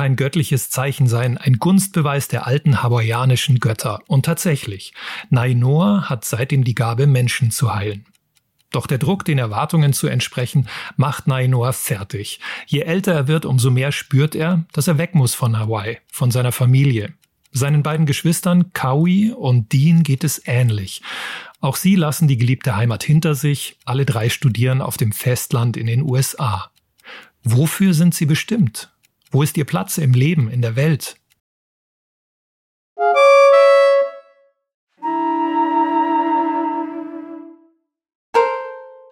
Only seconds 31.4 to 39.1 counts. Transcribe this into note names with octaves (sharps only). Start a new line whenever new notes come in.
G#4 F5
C#5 D6
E5
D4 E4 A#5
A4 A#4 C5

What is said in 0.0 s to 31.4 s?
ein göttliches Zeichen sein, ein Gunstbeweis der alten hawaiianischen Götter. Und tatsächlich, Nainoa hat seitdem die Gabe, Menschen zu heilen. Doch der Druck, den Erwartungen zu entsprechen, macht Nainoa fertig. Je älter er wird, umso mehr spürt er, dass er weg muss von Hawaii, von seiner Familie. Seinen beiden Geschwistern Kaui und Dean geht es ähnlich. Auch sie lassen die geliebte Heimat hinter sich, alle drei studieren auf dem Festland in den USA. Wofür sind sie bestimmt? Wo ist ihr Platz im Leben, in der Welt?